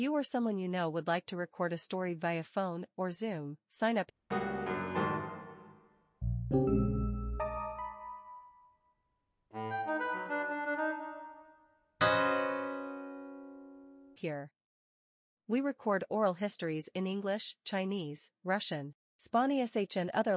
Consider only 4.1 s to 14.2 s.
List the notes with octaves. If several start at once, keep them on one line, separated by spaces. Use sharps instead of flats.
C#2 G3 A#3 F#4 D#6
F#2 F#3 A#3 D4
A1 G#2 D#3 A5 C6
A#1
C#3 C4 C#4 G4
A#1 G#3 E6
D#5 A5 A#5 D6 D#6
B5
A2
G5
D#4
B4
F#3
D4
D4
D4
D#4
C#4 F#4 B4 C5 D#5